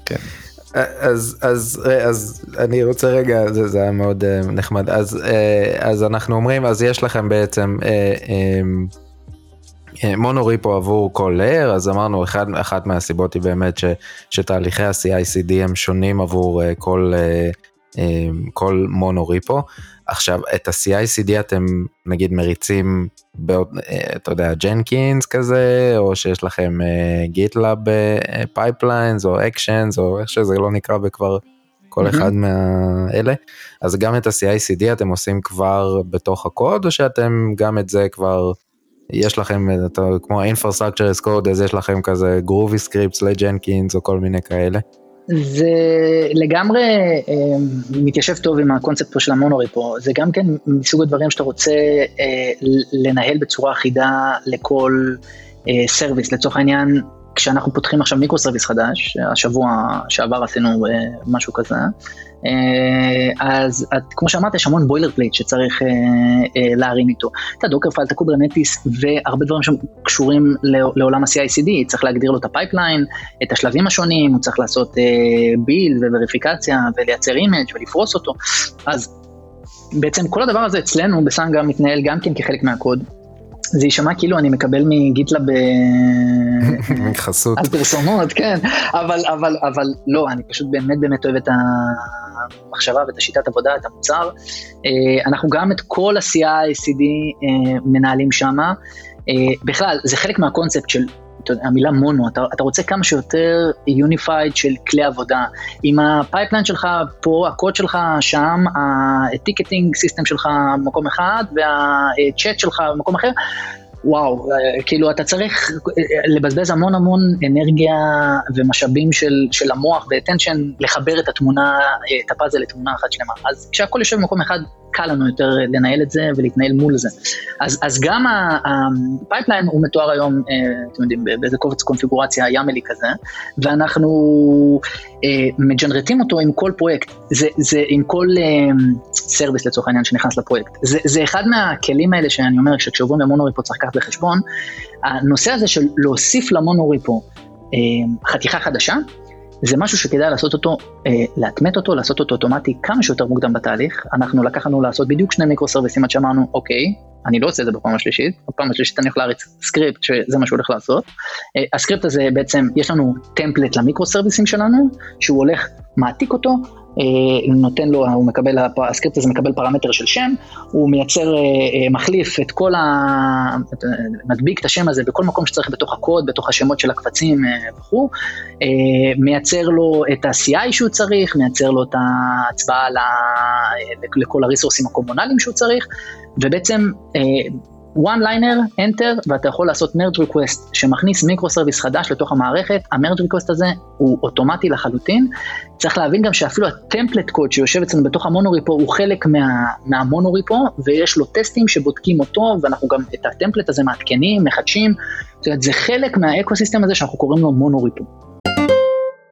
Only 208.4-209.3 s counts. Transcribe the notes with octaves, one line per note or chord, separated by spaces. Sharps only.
F5
D4
C5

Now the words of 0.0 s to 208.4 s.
אז אז אז אני רוצה רגע זה, זה היה מאוד uh, נחמד. אז uh, אז אנחנו אומרים אז יש לכם בעצם מונוריפו עבור כל לייר אז אמרנו אחד אחת מהסיבות היא באמת ש, שתהליכי ה-CI/CD הם שונים עבור uh, כל uh, um, כל monorepo עכשיו את ה-CI/CD אתם נגיד מריצים בעוד, אתה יודע, Jenkins כזה, או שיש לכם GitLab pipelines, או actions, או איך שזה לא נקרא בכבר כל אחד מהאלה. אז גם את ה-CI/CD אתם עושים כבר בתוך הקוד, או שאתם גם את זה כבר, יש לכם, אתה, כמו ה-infrastructure as code, אז יש לכם כזה Groovy scripts ל Jenkins, או כל מיני כאלה. זה לגמרי אה, מתיישב טוב עם הקונספט פה של ה monorepo, זה גם כן מסוג הדברים שאתה רוצה אה, לנהל בצורה אחידה לכל אה, service, לצורך העניין כשאנחנו פותחים עכשיו micro service חדש, השבוע שעבר עשינו אה, משהו כזה, אה, אז את, כמו שאמרת, יש המון boilerplate שצריך אה, להרים איתו. את ה Dockerfile, את ה Kubernetes והרבה דברים שקשורים לעולם ה-CI/CD, צריך להגדיר לו את ה pipeline, את השלבים השונים, הוא צריך לעשות build וריפיקציה ולייצר image ולפרוס אותו. אז בעצם כל הדבר הזה אצלנו בסנגה מתנהל גם כן כחלק מהקוד. זה יישמע כאילו אני מקבל מגיטלאב חסות על פרסומות, כן, אבל, אבל, אבל לא, אני פשוט באמת באמת אוהב את המחשבה ואת השיטת עבודה, את המוצר. אנחנו גם את כל ה-CI, CD מנהלים שמה. בכלל, זה חלק מהקונספט של המילה מונו, אתה, אתה רוצה כמה שיותר unified של כלי עבודה. אם ה pipeline שלך פה, הקוד שלך שם, ה ticketing system שלך במקום אחד והצ'אט שלך במקום אחר, וואו, כאילו אתה צריך לבזבז המון המון אנרגיה ומשאבים של, של המוח ו attention לחבר את התמונה, את הפאזל לתמונה אחת שלמה. אז כשהכל יושב במקום אחד, קל לנו יותר לנהל את זה ולהתנהל מול זה. אז, אז גם ה pipeline הוא מתואר היום, אה, אתם יודעים, באיזה קובץ קונפיגורציה YAMLי כזה, ואנחנו אה, מג'נרטים אותו עם כל פרויקט, זה, זה עם כל service אה, לצורך העניין שנכנס לפרויקט. זה, זה אחד מהכלים האלה שאני אומר, שכשעוברים ל monorepo צריך לקחת בחשבון, הנושא הזה של להוסיף ל monorepo חתיכה חדשה, זה משהו שכדאי לעשות אותו, אה, לאטמט אותו, לעשות אותו אוטומטי כמה שיותר מוקדם בתהליך. אנחנו לקחנו לעשות בדיוק שני מיקרו סרוויסים עד שאמרנו, אוקיי, אני לא עושה את זה בפעם השלישית, בפעם השלישית אני הולך להריץ סקריפט שזה מה שהוא הולך לעשות. אה, הסקריפט הזה בעצם, יש לנו template למיקרו סרוויסים שלנו, שהוא הולך, מעתיק אותו, נותן לו, הוא מקבל, הסקריפט הזה מקבל פרמטר של שם, הוא מייצר, אה, אה, מחליף את כל ה... מדביק את השם הזה בכל מקום שצריך בתוך הקוד, בתוך השמות של הקבצים וכו', מייצר לו את ה-CI שהוא צריך, מייצר לו את ההצבעה לכל הריסורסים הקומונליים שהוא צריך, ובעצם one liner, enter, ואתה יכול לעשות merge request שמכניס micro service חדש לתוך המערכת, ה merge request הזה הוא אוטומטי לחלוטין. צריך להבין גם שאפילו ה template קוד שיושב אצלנו בתוך ה monorepo הוא חלק מה, מה monorepo, ויש לו טסטים שבודקים אותו, ואנחנו גם את ה template הזה מעדכנים, מחדשים, זאת אומרת זה חלק מה ecosystem הזה שאנחנו קוראים לו monorepo.